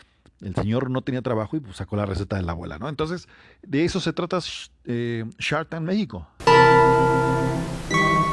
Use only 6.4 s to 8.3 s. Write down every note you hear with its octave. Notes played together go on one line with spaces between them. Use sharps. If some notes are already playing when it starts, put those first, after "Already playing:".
C3 E3 A#4 A5 B5
D#3 E3 G3 C#6 B6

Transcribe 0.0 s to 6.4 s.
el señor no tenía trabajo y pues, sacó la receta de la abuela, ¿no? Entonces, de eso se trata eh, Shark Tank México,